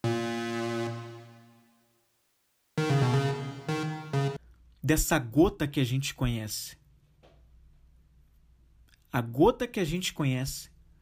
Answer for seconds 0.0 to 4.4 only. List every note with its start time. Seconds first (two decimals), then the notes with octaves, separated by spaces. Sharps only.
0.04 A#2
2.78 D#3
2.90 C#3
3.02 B2
3.14 C#3
3.69 D#3
4.13 C#3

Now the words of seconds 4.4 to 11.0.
dessa gota que a gente conhece. A gota que a gente conhece